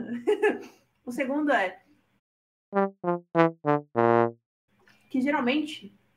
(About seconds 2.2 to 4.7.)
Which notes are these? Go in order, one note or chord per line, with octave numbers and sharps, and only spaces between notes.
G3
F3
E3
D3
A#2